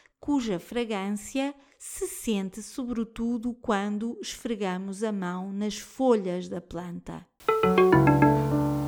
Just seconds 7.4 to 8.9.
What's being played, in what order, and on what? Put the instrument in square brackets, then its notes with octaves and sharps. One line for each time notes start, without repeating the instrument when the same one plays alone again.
[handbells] A4
[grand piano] F#3 [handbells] A4
[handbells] F#4
[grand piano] C#2 [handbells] E4
[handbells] D4
[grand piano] A3 [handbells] D4
[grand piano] D4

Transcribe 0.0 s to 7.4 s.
cuja fragrância se sente sobretudo quando esfregamos a mão nas folhas da planta.